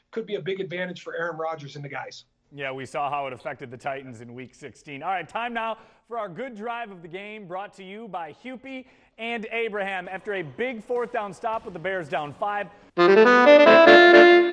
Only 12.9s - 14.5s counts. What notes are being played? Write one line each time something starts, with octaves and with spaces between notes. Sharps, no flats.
F3
G3
A3
B3
D4
D4
A3 C4 E4
A3 D4 F4
A3 D4 F4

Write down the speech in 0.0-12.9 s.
Could be a big advantage for Aaron Rodgers and the guys. Yeah, we saw how it affected the Titans in week 16. All right, time now for our good drive of the game brought to you by Hupy and Abraham. After a big fourth down stop with the Bears down five,